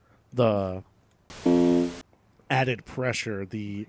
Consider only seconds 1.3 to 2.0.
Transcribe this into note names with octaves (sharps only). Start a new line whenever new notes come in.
F2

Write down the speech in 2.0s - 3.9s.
added pressure, the